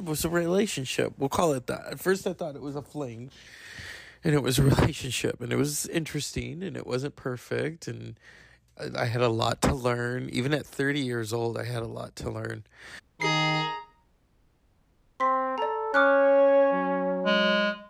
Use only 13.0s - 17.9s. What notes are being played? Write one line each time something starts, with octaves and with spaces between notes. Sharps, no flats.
D#3 G#4 A#5 C7
C4 C6 B6
A4 D5 A#5
C#4 C#5 D6 F6 F#6
F#3
G#3